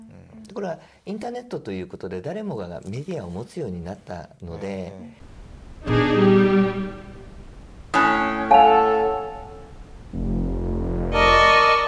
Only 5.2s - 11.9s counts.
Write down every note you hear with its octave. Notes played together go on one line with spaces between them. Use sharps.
A#2 B3 D4 D#4 G#4
G3 G4
A2 C#4 D#6 F#6
A4 C#5 F5 F#5 G#5 A5 F7
F1
A#4 D5 D#5 A5 C#6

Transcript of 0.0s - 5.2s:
ところがインターネットということで誰もがメディアを持つようになったので,、